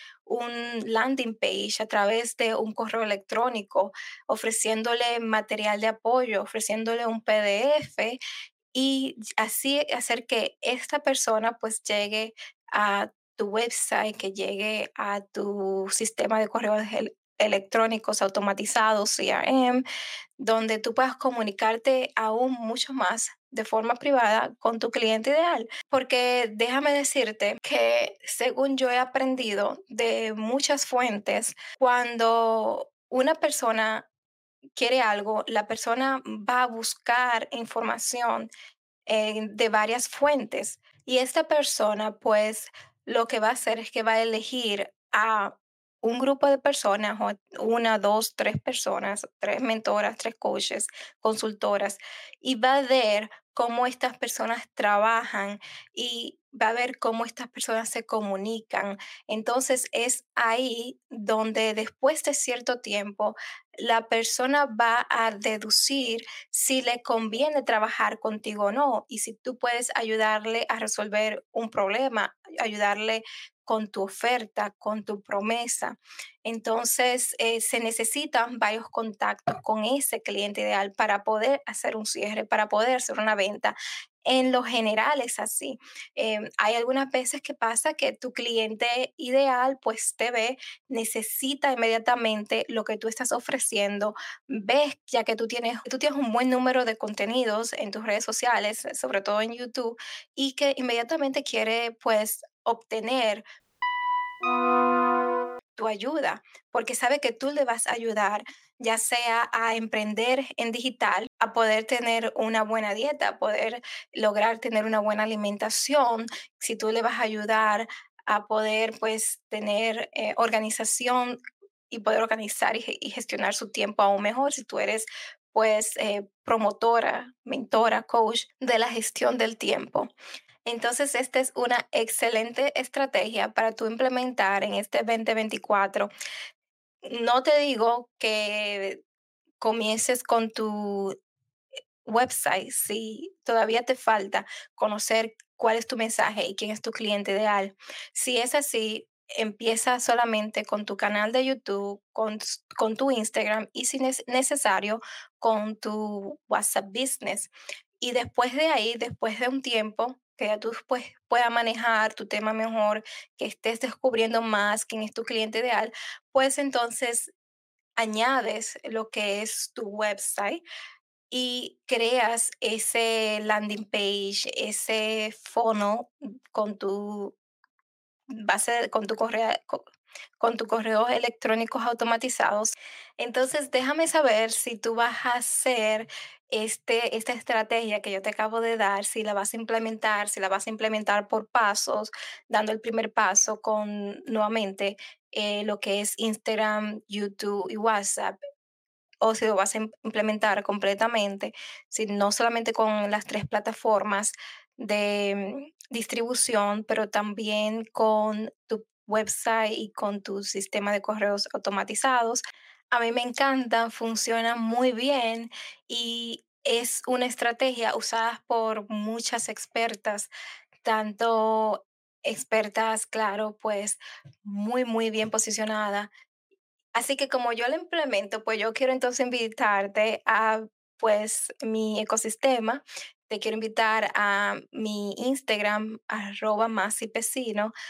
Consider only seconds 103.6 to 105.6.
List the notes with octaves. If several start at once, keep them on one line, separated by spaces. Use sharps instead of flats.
B5
B3 F4 D#6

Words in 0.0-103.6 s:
un landing page, a través de un correo electrónico, ofreciéndole material de apoyo, ofreciéndole un PDF y así hacer que esta persona pues llegue a tu website, que llegue a tu sistema de correos electrónicos automatizados, CRM, donde tú puedas comunicarte aún mucho más de forma privada con tu cliente ideal. Porque déjame decirte que según yo he aprendido de muchas fuentes, cuando una persona quiere algo, la persona va a buscar información eh, de varias fuentes y esta persona pues lo que va a hacer es que va a elegir a un grupo de personas, una, dos, tres personas, tres mentoras, tres coaches, consultoras, y va a ver cómo estas personas trabajan y va a ver cómo estas personas se comunican. Entonces es ahí donde después de cierto tiempo la persona va a deducir si le conviene trabajar contigo o no y si tú puedes ayudarle a resolver un problema, ayudarle con tu oferta, con tu promesa. Entonces, eh, se necesitan varios contactos con ese cliente ideal para poder hacer un cierre, para poder hacer una venta. En lo general es así. Em, hay algunas veces que pasa que tu cliente ideal pues te ve, necesita inmediatamente lo que tú estás ofreciendo, ves ya que tú tienes, tú tienes un buen número de contenidos en tus redes sociales, sobre todo en YouTube, y que inmediatamente quiere pues obtener